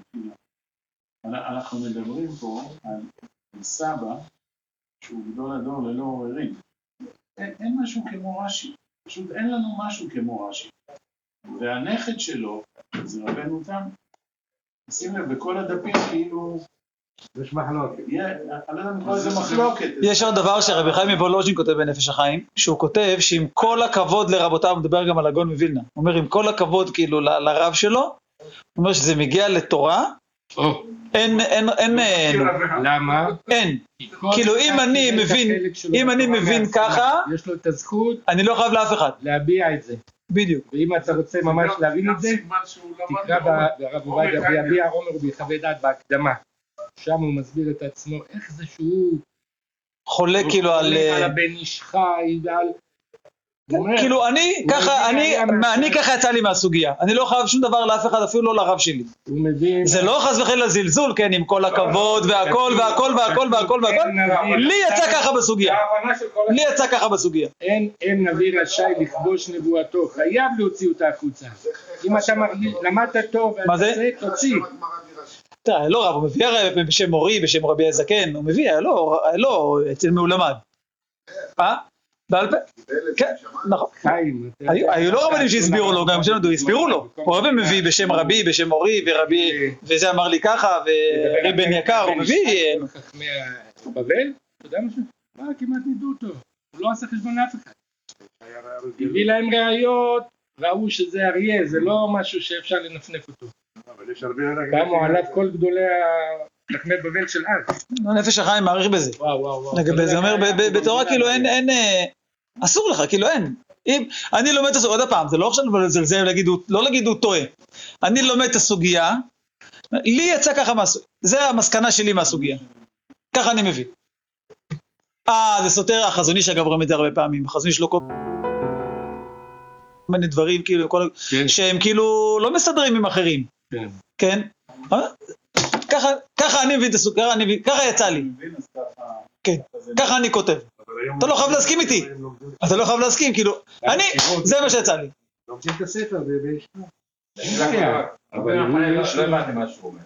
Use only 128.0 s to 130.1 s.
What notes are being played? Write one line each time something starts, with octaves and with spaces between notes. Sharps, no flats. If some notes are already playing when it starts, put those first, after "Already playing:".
Already playing: C3
D2
F3
D2 B4
C3
D2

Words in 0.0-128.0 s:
כאילו. אנחנו מדברים פה על סבא שהוא גדול הדור ללא עוררין. אין, אין משהו כמו רש"י, פשוט אין לנו משהו כמו רש"י. והנכד שלו, זה רבנו תם, שים לב, בכל הדפים כאילו, יש מחלוקת. יהיה, אני לא יודע אם מחלוקת. יש עוד דבר שרבי חיים מוולוז'ין כותב בנפש החיים, שהוא כותב שעם כל הכבוד לרבותיו, הוא מדבר גם על הגאון מווילנה, הוא אומר עם כל הכבוד כאילו ל- לרב שלו, הוא אומר שזה מגיע לתורה, אין, אין, אין, אין, למה? אין, כאילו, אם אני מבין- אם אני מבין. ככה- יש לו את הזכות אני לא חייב לאף אחד, להביע את זה. בדיוק. ואם אתה רוצה ממש להבין את זה, למד תקרא ברב עובדיה ביביע עומר ובחווי דעת בהקדמה. שם הוא מסביר את עצמו, איך זה שהוא חולה כאילו על... על אה, הבן איש חי ועל... כאילו אני ככה, אני, אני ככה יצא לי מהסוגיה, אני לא חייב שום דבר לאף אחד, אפילו לא לרב שלי. זה לא חס וחלילה זלזול, כן, עם כל הכבוד והכל והכל והכל והכל והכל, אין נביא- לי יצא ככה בסוגיה, לי יצא ככה בסוגיה. אין, נביא רשאי לכבוש נבואתו, חייב להוציא אותה החוצה. אם אתה למדת טוב, מה זה? תוציא. לא רב, הוא מביא הרי בשם מורי, בשם רבי הזקן, הוא מביא, לא, לא, אצל מי הוא למד. בעל פה? כן, נכון. היו לא רבנים שהסבירו לו, גם שלמדו, הסבירו לו. הוא הרבה מביא בשם רבי, בשם מורי, ורבי, וזה אמר לי ככה, ורבי בן יקר, הוא מביא, אה, חכמי בבל, אתה יודע משהו? מה, כמעט נידו אותו. הוא לא עשה חשבון לאף אחד. הביא להם ראיות, ראו שזה אריה, זה לא משהו שאפשר לנפנף אותו. אבל יש הרבה... קמו עליו כל גדולי חכמי בבל של אז. נפש החיים מעריך בזה. וואו וואו וואו. לגבי זה אומר, בתורה כאילו אין, אין, אה, אסור לך, כאילו אין. אם, אני לומד את הסוגיה, עוד פעם, זה לא עכשיו לזלזל, לא להגיד הוא טועה. אני לומד את הסוגיה, לי יצא ככה, זה המסקנה שלי מהסוגיה. ככה אני מבין. אה, זה סותר, החזון איש אגב רואים את זה הרבה פעמים, החזון איש לו כל